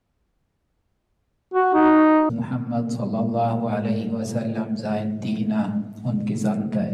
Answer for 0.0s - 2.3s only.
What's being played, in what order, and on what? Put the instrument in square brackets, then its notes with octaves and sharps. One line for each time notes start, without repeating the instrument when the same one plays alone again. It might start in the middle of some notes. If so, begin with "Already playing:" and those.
[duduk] F#4
D#4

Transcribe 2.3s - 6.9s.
Muhammad sallallahu alaihi wasallam sein Diener und Gesandter